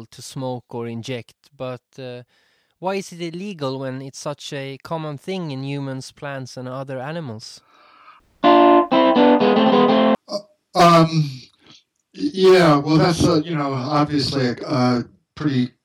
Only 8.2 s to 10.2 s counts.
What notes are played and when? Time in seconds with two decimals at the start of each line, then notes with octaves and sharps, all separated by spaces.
8.44 D4 F4
8.92 C4 E4
9.16 B3 D4
9.40 G#3 B3
9.56 A3 C4
9.66 C4
9.72 G#3 B3
9.88 A3 C4